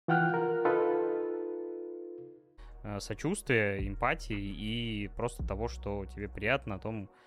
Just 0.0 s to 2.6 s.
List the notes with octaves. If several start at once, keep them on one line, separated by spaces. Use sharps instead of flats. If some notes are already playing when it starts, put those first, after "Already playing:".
E3 F4 F#5 G5 F6 F#6
F4 A#4
D#4 F4 A4 B4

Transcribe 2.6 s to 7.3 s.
э, сочувствия, эмпатии и просто того, что тебе приятно, о том,